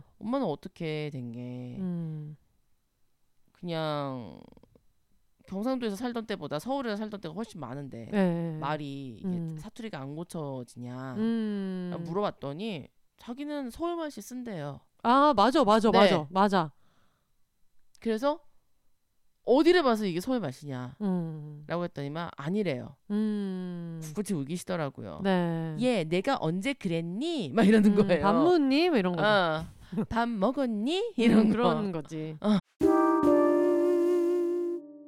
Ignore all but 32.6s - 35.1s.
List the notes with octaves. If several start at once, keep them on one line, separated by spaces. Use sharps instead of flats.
D#4 E4 G4
D4 F4 D5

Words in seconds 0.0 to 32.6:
엄마는 어떻게 된게 음. 그냥 경상도에서 살던 때보다 서울에서 살던 때가 훨씬 많은데 네. 말이 음. 사투리가 안 고쳐지냐 음. 물어봤더니 자기는 서울 말씨 쓴대요. 아, 맞아. 맞아. 네. 맞아. 맞아. 그래서 어디를 봐서 이게 서울 맛이냐라고 음. 했더니만 아니래요. 음. 굳이 우기시더라고요. 네. 얘 내가 언제 그랬니? 막 이러는 음, 거예요. 반문님 이런 거. 어, 밥 먹었니? 이런 거. 그런 거 지.